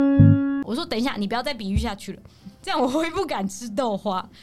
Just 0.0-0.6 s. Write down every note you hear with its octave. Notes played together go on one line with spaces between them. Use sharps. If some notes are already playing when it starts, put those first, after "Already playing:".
Already playing: C#4
G#2 D#3 A#3